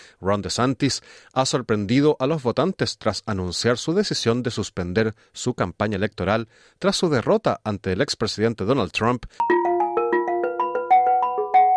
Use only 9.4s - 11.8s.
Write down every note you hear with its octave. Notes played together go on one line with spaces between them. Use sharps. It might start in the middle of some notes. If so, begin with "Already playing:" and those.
Already playing: A#5
F4
F5
G#5
A#4
F4
F5
B4
B5
B4
F#5
B4
B5
G#4
F#5